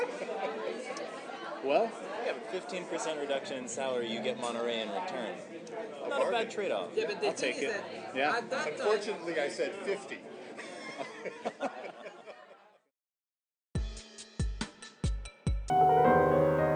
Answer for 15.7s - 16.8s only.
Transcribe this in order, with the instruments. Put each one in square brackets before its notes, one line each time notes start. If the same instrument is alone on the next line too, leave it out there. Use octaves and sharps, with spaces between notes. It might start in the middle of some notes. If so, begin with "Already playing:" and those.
Already playing: [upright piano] E2 C3 D#3 F5 F#5
A4
A#4
B4
E2 C3 D#3 C5
C#5
D#5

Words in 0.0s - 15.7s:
Well, You have a 15% reduction in salary, you get Monterey in return. Not a bad trade off. Yeah, but the I'll take it. Yeah. at that time, Unfortunately, I said 50.